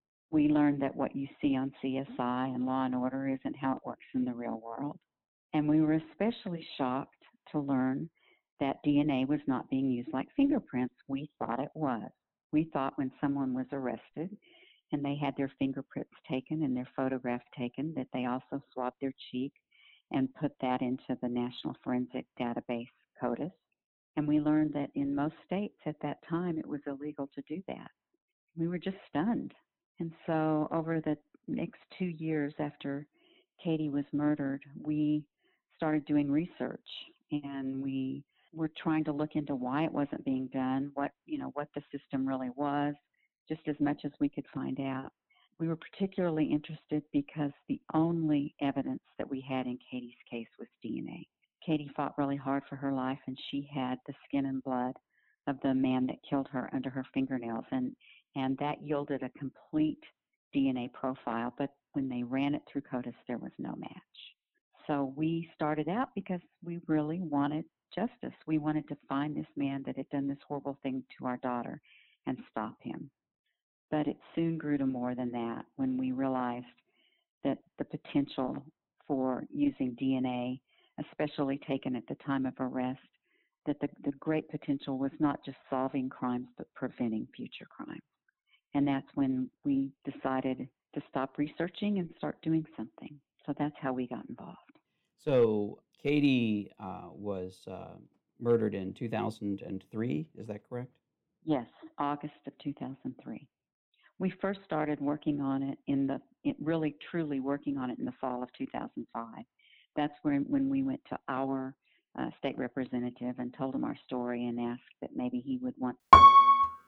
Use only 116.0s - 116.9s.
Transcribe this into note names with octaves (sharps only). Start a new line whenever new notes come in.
C#6